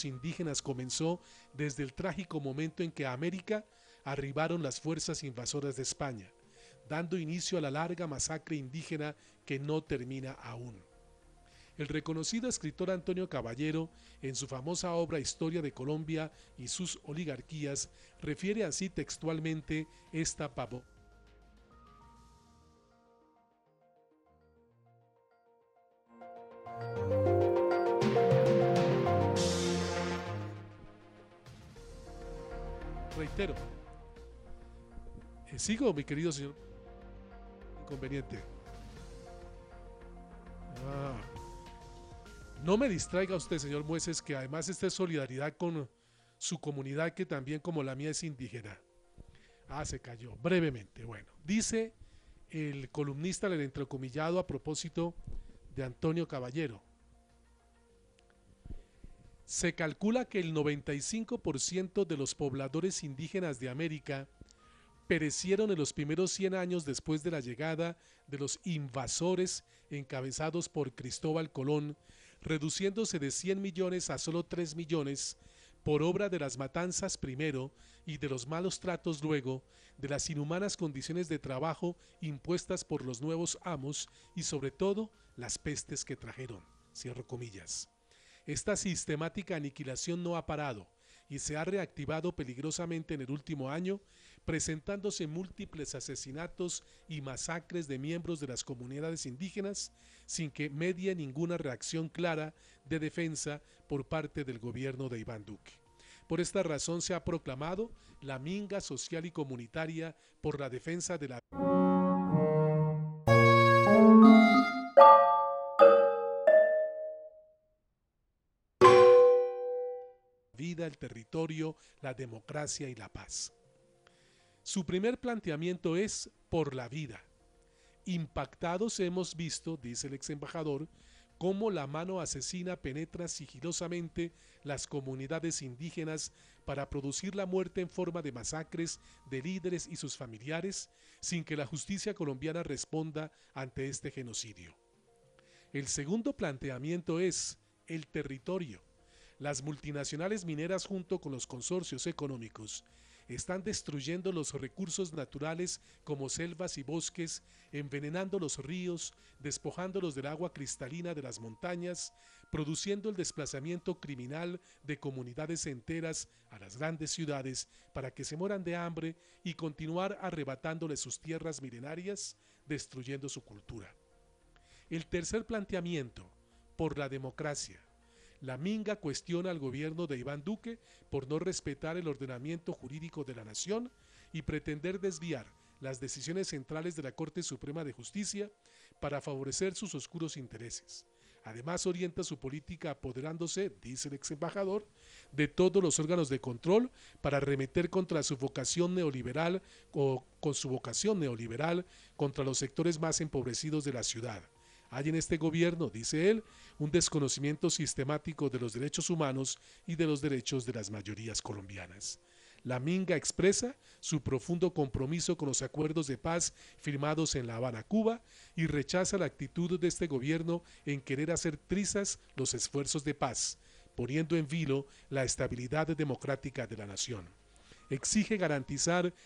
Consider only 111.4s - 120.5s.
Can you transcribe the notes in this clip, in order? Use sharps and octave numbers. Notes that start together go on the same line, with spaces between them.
F#3 C#4
D#3
A#2 C#5
G#3 A3
C4 F5 D#6
C#5 F5 A5 D6
A#4 C#5 G#5 D#6
D#5
F#4 B4 G5 C6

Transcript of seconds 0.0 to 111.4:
indígenas comenzó desde el trágico momento en que a América arribaron las fuerzas invasoras de España, dando inicio a la larga masacre indígena que no termina aún. El reconocido escritor Antonio Caballero, en su famosa obra Historia de Colombia y sus oligarquías, refiere así textualmente esta pavo Reitero. Eh, sigo, mi querido señor. Inconveniente. Ah. No me distraiga usted, señor Mueces, que además esta es solidaridad con su comunidad que también como la mía es indígena. Ah, se cayó. Brevemente, bueno. Dice el columnista del entrecomillado a propósito de Antonio Caballero. Se calcula que el 95% de los pobladores indígenas de América perecieron en los primeros 100 años después de la llegada de los invasores encabezados por Cristóbal Colón, reduciéndose de 100 millones a solo 3 millones por obra de las matanzas primero y de los malos tratos luego, de las inhumanas condiciones de trabajo impuestas por los nuevos amos y sobre todo las pestes que trajeron. Cierro comillas. Esta sistemática aniquilación no ha parado y se ha reactivado peligrosamente en el último año, presentándose múltiples asesinatos y masacres de miembros de las comunidades indígenas sin que medie ninguna reacción clara de defensa por parte del gobierno de Iván Duque. Por esta razón se ha proclamado la minga social y comunitaria por la defensa de la